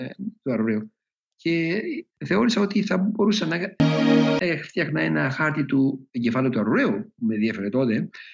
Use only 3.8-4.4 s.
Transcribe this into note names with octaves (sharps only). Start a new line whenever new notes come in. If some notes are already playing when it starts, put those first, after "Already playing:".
Already playing: D#3 A#3 C#4 A#4 D#5